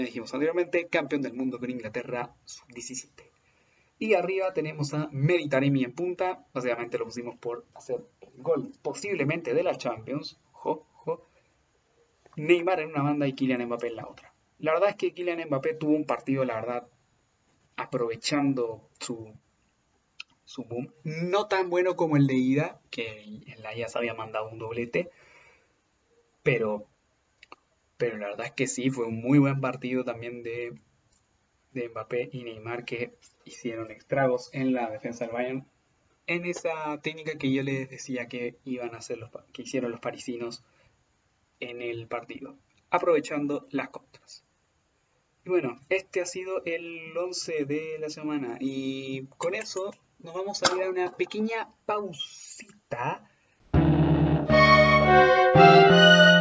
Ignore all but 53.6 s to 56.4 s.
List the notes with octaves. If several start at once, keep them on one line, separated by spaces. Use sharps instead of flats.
D#2 D3 E3
D2 D#5 C#6
F#4 C5
D#3 F3 G4 F5 E6
F3 D#5 F#6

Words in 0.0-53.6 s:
dijimos anteriormente, campeón del mundo con Inglaterra sub-17. Y arriba tenemos a Meditaremi en punta, básicamente lo pusimos por hacer el gol posiblemente de la Champions, jo, jo. Neymar en una banda y Kylian Mbappé en la otra. La verdad es que Kylian Mbappé tuvo un partido, la verdad, aprovechando su su boom. No tan bueno como el de ida, que en la se había mandado un doblete. Pero, pero la verdad es que sí, fue un muy buen partido también de, de Mbappé y Neymar que hicieron estragos en la defensa del Bayern. En esa técnica que yo les decía que iban a hacer los, que hicieron los parisinos en el partido. aprovechando las contras. Y bueno, este ha sido el 11 de la semana y con eso nos vamos a ir a una pequeña pausita